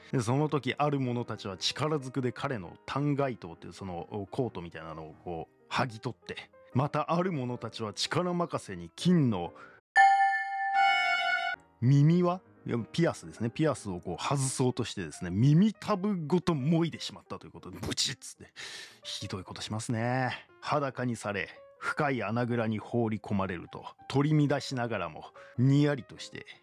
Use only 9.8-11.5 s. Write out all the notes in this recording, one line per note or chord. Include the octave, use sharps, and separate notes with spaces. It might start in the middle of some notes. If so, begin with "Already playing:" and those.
G5 A6
F5 F#5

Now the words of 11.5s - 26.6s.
耳輪ピアスですね。ピアスをこう外そうとしてですね、耳たぶごともいでしまったということで、ブチッつって、ひどいことしますね。裸にされ、深い穴蔵に放り込まれると、取り乱しながらも、にやりとして、